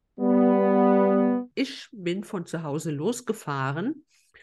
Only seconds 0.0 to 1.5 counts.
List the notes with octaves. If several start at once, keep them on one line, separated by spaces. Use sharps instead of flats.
G3 B3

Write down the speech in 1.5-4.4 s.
Ich bin von zu Hause losgefahren,